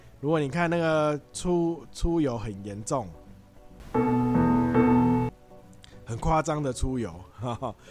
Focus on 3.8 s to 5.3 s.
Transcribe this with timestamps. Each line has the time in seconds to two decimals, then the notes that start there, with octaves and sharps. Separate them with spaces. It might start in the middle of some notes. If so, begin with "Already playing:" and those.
3.94 B2 A4
4.35 E2
4.74 B2 A4